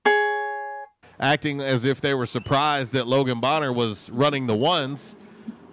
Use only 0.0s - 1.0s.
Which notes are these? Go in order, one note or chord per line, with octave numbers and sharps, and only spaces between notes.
G#4 C#5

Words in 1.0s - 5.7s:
acting as if they were surprised that Logan Bonner was running the ones.